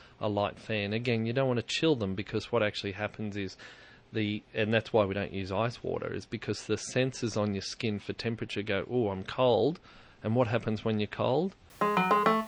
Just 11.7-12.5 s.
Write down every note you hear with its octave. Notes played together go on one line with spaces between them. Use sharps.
G#3
F#3
G#3
A3